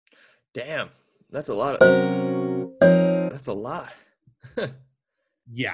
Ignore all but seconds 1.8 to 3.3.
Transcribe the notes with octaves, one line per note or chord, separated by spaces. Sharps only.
C3 F#3 C#4 F#4 A#4 C5
F3 C4 D#4 A#4 C#5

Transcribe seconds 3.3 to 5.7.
That's a lot. Yeah.